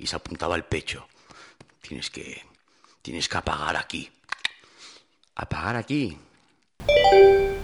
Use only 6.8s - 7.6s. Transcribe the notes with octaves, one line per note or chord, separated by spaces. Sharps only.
D5
B4
G5
G4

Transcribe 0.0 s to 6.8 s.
Y se apuntaba al pecho. Tienes que, tienes que apagar aquí. ¿Apagar aquí?